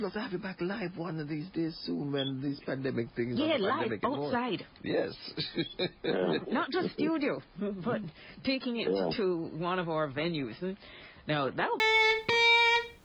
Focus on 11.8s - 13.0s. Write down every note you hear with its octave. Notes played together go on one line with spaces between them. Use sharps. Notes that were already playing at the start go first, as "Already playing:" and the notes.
Already playing: A4
A#4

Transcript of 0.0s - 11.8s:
love to have you back live one of these days soon when these pandemic things. Yeah, are live, pandemic more. outside. Yes. Not just studio, but taking it Yeah. to one of our venues. Now, that'll